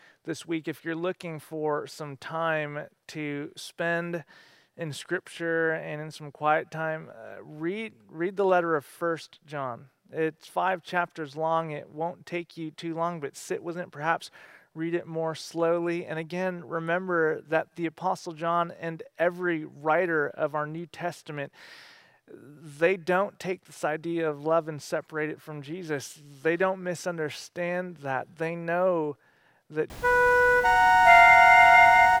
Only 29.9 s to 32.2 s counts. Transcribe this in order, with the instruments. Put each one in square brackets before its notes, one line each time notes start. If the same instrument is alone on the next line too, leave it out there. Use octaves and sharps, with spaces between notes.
[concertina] B4
F#5 A#5
[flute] F5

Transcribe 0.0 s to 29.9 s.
this week, if you're looking for some time to spend in Scripture and in some quiet time, uh, read read the letter of First John. It's five chapters long. It won't take you too long, but sit with it. Perhaps read it more slowly. And again, remember that the Apostle John and every writer of our New Testament they don't take this idea of love and separate it from Jesus. They don't misunderstand that. They know that